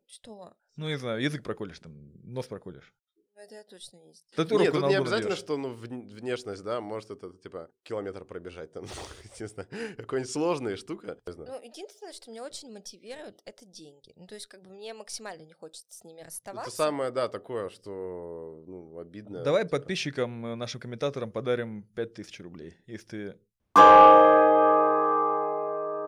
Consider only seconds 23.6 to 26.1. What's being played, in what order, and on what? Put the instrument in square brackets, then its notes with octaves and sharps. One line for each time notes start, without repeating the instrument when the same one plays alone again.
[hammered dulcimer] D#3 G#4 C5 D6